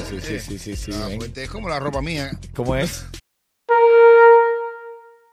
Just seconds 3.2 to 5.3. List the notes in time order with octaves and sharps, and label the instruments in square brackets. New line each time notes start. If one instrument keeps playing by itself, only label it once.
[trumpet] A#4